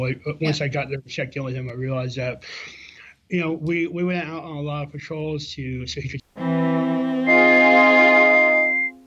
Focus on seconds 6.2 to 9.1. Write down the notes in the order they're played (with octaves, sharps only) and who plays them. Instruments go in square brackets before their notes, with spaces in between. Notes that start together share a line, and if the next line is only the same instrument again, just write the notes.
[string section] E3 [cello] C4
[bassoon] D#4 [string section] F4 G#4 [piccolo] C7